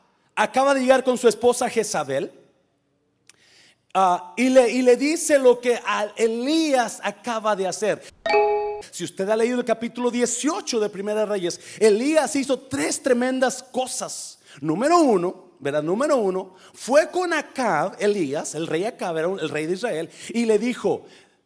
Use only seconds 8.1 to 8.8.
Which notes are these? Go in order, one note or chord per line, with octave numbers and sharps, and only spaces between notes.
G#4 E5 G#5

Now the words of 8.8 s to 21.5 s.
Si usted ha leído el capítulo 18 de Primera Reyes, Elías hizo tres tremendas cosas. Número uno, ¿verdad? Número uno, fue con Acab, Elías, el rey Acab, era el rey de Israel, y le dijo,